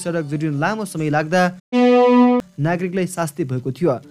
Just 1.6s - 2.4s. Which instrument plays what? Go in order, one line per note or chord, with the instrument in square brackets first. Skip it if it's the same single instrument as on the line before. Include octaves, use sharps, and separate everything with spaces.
[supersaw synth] B3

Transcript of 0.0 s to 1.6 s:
सडक जोडिन लामो समय लाग्दा